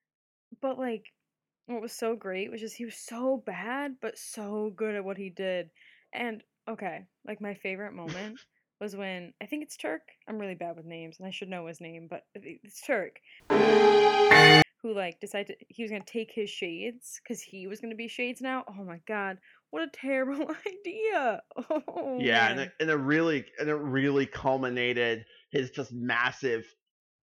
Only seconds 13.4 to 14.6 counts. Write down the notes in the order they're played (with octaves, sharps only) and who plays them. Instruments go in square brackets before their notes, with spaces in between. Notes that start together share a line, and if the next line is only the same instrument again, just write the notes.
[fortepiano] D3 G#3 A3 [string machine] G#4 G5
[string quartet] D#3 F#5 [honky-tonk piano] A6 C7 C#7